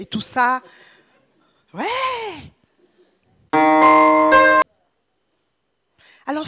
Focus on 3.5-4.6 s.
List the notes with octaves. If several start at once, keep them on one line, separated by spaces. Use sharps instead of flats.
D#3
C6
C5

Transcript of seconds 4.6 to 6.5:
Alors,